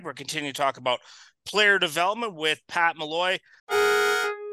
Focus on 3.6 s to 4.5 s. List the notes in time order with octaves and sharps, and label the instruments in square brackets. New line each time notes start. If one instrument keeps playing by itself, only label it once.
[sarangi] G#4 [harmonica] A#4 F#5